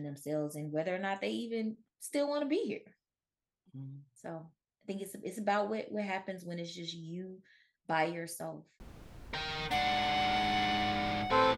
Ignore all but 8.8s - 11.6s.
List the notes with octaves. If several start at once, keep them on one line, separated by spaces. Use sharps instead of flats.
A#4 G5
G#2 D4 F#5
A2 C4 A4 B4 C5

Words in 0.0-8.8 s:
themselves and whether or not they even still want to be here. Mm-hmm. So think it's it's about what what happens when it's just you by yourself.